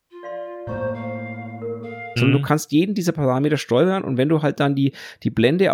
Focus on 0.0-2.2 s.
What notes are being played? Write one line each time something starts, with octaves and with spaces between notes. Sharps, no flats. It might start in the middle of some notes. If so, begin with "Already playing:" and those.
F4
D5 F5 C6
A2 A3 A#3 C5 C#5 A#5 C#6
F5
A#4
A4 F5